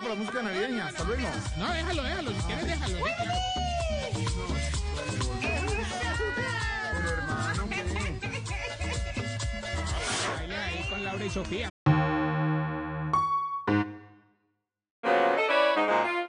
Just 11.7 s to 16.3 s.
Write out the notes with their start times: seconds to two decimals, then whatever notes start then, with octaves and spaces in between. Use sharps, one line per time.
11.86 D#2
13.13 C#6
13.68 G#2
15.04 A#2 C#3 F3 F#3 A#3 B3
15.37 A4 D#5
15.48 C#4 E4 B4 C#5 D5
15.75 G#2 D#4
15.87 F#2 A#2 C#3 F3 G#3
16.04 F4